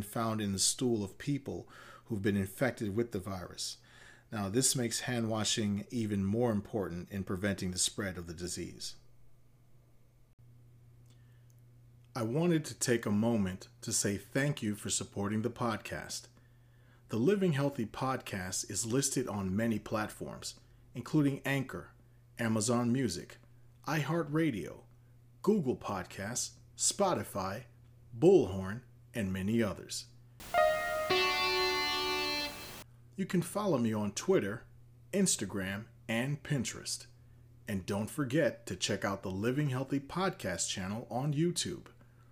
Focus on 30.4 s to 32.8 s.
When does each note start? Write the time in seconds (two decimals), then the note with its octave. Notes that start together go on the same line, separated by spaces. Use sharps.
30.54 D#5 F5
31.10 D4 F#4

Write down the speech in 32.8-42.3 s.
You can follow me on Twitter, Instagram, and Pinterest. And don't forget to check out the Living Healthy podcast channel on YouTube.